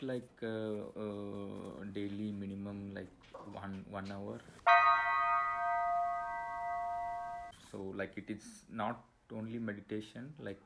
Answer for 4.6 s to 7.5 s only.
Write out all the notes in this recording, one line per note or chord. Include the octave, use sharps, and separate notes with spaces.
F5 A#5 C#6 D#6 G6 B6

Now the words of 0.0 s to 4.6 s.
like uh, uh, daily minimum like one one hour